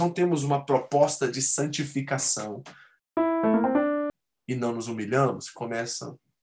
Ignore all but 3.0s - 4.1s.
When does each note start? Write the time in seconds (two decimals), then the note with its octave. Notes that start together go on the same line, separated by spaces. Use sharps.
3.17 E4
3.43 A3
3.54 A#3
3.64 C4
3.75 D4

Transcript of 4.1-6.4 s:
e não nos humilhamos, começam